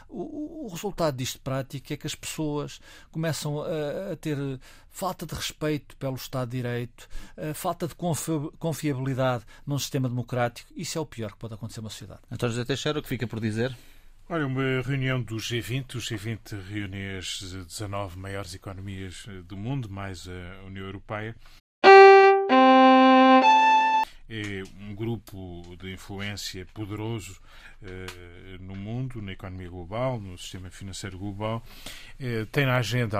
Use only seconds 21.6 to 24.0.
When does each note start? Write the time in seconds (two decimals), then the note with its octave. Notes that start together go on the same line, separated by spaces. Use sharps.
21.84 G4
22.50 C4
23.44 A5